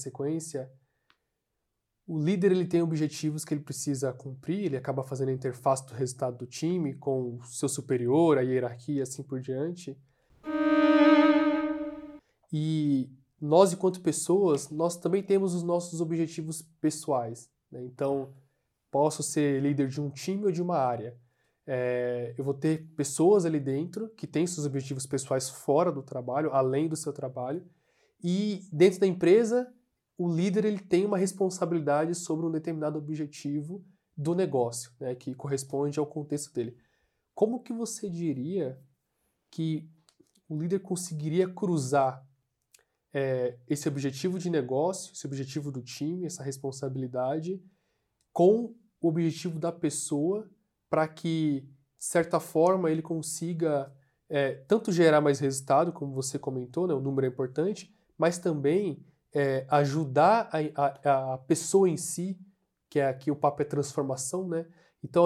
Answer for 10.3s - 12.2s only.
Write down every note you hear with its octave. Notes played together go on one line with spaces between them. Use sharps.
D4 D#4